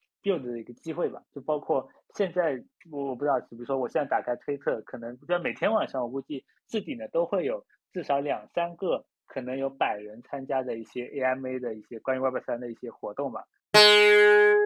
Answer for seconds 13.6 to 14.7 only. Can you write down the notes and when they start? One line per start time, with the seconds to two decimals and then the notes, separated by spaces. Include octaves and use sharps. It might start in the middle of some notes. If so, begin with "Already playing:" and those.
13.74 G#3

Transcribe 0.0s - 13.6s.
Build 的一个机会吧，就包括现在我我不知道，比如说我现在打开推特，可能在每天晚上我估计置顶的都会有至少两三个，可能有百人参加的一些 AMA 的一些关于 Web 三的一些活动吧。